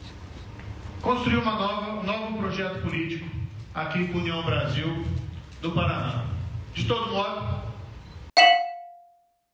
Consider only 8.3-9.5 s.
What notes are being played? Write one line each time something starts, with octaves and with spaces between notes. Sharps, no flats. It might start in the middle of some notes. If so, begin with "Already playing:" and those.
F5 F#5 B6 E7 F#7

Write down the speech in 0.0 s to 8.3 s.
construir uma nova, um novo projeto político aqui com a União Brasil do Paraná. De todo modo,